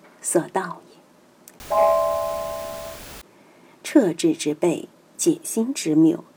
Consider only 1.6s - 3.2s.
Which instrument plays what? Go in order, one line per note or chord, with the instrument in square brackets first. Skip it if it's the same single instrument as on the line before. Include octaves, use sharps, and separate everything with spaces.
[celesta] D5 E5 G#5 C6